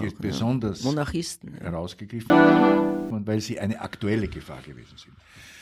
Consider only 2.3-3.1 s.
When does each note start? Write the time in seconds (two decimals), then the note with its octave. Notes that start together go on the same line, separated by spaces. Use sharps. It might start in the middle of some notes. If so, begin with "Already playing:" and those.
Already playing: E3 G3 B3 D4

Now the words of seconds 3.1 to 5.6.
worden, weil sie eine aktuelle Gefahr gewesen sind.